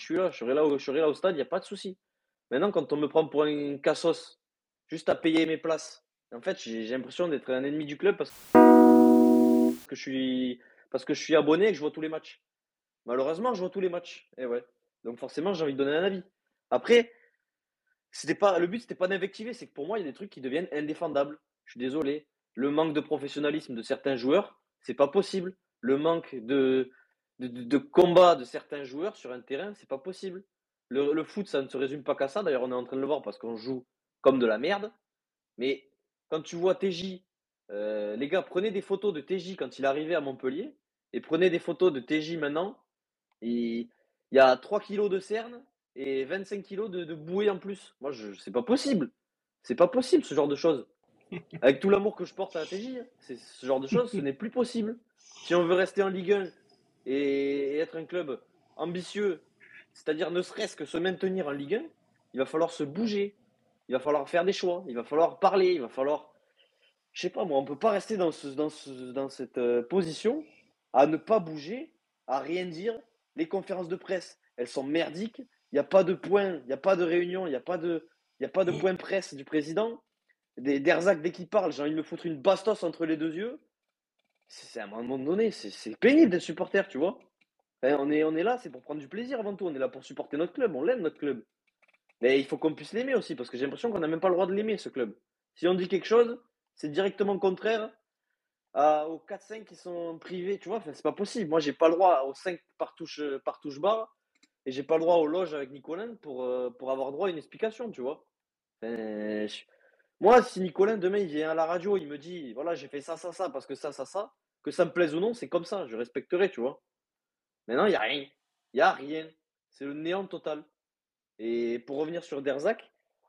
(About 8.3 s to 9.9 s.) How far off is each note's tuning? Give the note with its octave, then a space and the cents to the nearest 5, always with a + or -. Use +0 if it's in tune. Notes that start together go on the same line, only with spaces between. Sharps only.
B3 -20 D#4 +45 F#4 +0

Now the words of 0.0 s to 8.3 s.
Je suis là, je serai là, je serai là au stade, il n'y a pas de souci. Maintenant, quand on me prend pour un cassos, juste à payer mes places, en fait, j'ai l'impression d'être un ennemi du club parce